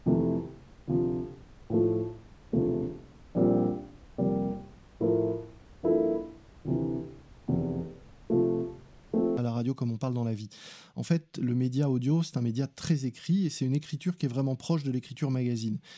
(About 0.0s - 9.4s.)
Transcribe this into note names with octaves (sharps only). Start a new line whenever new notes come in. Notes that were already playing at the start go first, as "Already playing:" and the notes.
F2 C3 E3 A3
D2 C3 F3
A2 F3 A3
E1 D2 C3 F3 A3
A#1 A#2 G3 C4 G4
F2 C3 G3 A#3
A2 F3 A3 E4 A#4
G2 F3 A#3 E4 A4
D2 C3 E3
F1 E2 C3
C3 F3 A3
F3 A3 C4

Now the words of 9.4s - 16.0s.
à la radio comme on parle dans la vie. En fait, le média audio, c'est un média très écrit, et c'est une écriture qui est vraiment proche de l'écriture magazine.